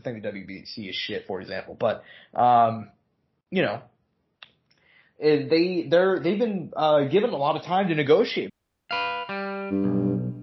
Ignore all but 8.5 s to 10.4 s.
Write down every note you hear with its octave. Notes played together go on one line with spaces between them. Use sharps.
B4 F5
G3
G2
B1